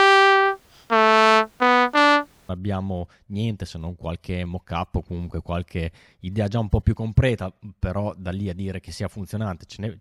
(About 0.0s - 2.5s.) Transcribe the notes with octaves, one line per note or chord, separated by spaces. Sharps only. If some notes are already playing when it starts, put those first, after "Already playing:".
Already playing: G4
A3
B3
D4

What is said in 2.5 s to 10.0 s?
abbiamo niente se non qualche mock-up o comunque qualche idea già un po' più completa, però da lì a dire che sia funzionante ce ne,